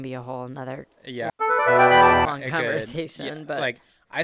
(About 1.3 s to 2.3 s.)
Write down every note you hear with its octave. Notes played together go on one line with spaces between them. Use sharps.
A4
B4
D5
B2 B4 E5
D5 G5
E2 G5 B5
A5 D6